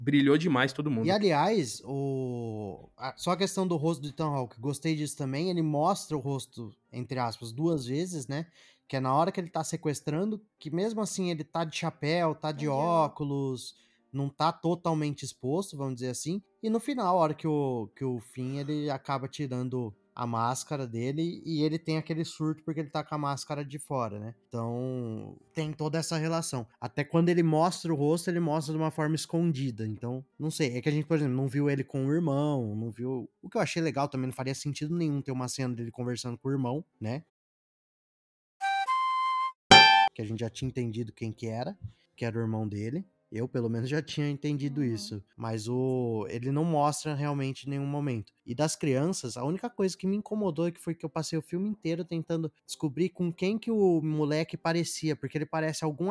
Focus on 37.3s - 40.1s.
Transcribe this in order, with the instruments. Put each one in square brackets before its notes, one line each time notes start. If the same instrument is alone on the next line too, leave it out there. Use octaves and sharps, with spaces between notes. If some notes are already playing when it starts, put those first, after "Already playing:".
[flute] G5
C6
[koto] G5 [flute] A5